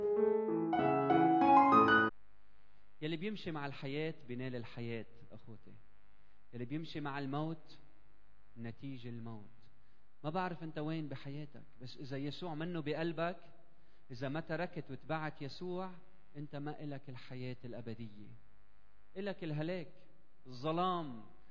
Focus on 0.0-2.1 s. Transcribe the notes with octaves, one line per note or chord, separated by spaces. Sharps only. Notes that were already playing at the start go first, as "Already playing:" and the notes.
Already playing: G#3
A3
E3
F#5
C#3 E5
E3 F#5
C#4 G#5
C6
A2 D#6
F#6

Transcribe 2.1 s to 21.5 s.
يلي بيمشي مع الحياة بينال الحياة أخوتي. يلي بيمشي مع الموت نتيجة الموت. ما بعرف انت وين بحياتك بس إذا يسوع منه بقلبك إذا ما تركت وتبعت يسوع انت ما إلك الحياة الأبدية. إلك الهلاك الظلام.